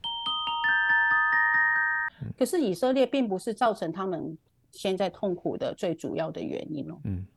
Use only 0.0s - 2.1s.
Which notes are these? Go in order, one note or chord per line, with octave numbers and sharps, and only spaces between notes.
A#5 G7
D#6 G7
A#5 F7
A6
G6
A#5 A6
D#6 A6
A#5 A#6
G6 A#6
G6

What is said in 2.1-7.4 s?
嗯、可是以色列并不是造成他们现在痛苦的最主要的原因哦，嗯。